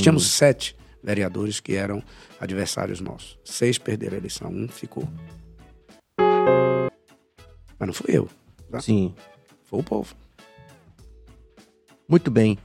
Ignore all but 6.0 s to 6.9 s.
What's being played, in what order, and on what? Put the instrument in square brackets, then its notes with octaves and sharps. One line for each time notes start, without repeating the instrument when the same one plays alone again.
[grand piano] F#3 G#4
C3 C5